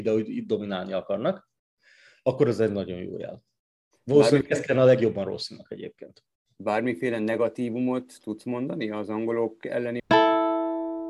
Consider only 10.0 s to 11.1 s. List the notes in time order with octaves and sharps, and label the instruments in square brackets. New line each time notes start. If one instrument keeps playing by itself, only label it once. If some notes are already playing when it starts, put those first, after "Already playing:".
[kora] E4 A4